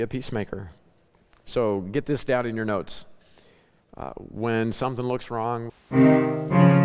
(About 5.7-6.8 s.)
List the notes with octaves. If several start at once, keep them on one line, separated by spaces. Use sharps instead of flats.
C3 D#3
C#3 F3